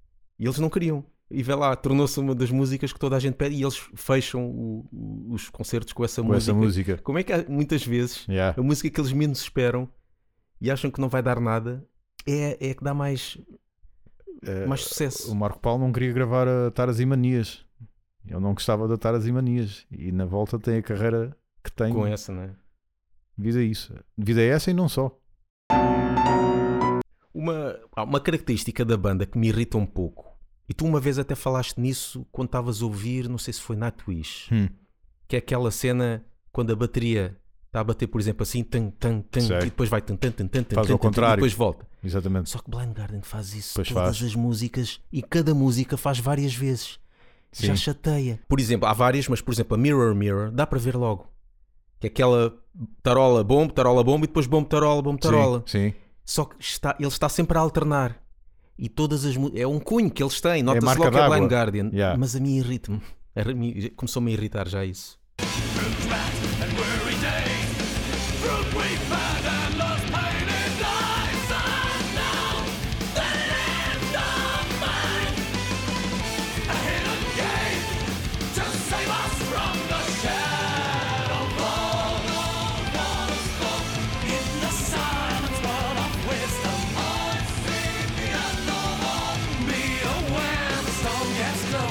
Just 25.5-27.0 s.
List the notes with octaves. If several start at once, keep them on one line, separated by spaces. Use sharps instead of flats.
C2 B2 F#3 A5
A5
C2 B2 F#3 A#5
B2 F#3 B5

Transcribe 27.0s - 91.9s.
Uma, há uma característica da banda que me irrita um pouco, e tu uma vez até falaste nisso quando estavas a ouvir, não sei se foi Nightwish, Hum. que é aquela cena quando a bateria está a bater, por exemplo, assim, tan, tan, tan, e depois vai tan, tan, tan, tan, Faz tan, ao tan, contrário. e depois volta. Exatamente. Só que Blind Guardian faz isso Pois todas faz. as músicas e cada música faz várias vezes. Já Sim. chateia. Por exemplo, há várias, mas por exemplo, a Mirror Mirror dá para ver logo. Que é aquela tarola bombo, tarola bombo e depois bombo, tarola, bombo, tarola. Sim, sim. Só que está, ele está sempre a alternar. E todas as É um cunho que eles têm. Nota-se marca logo que é. Blind Guardian. Yeah. Mas a mim irrita-me. Começou-me a irritar já isso.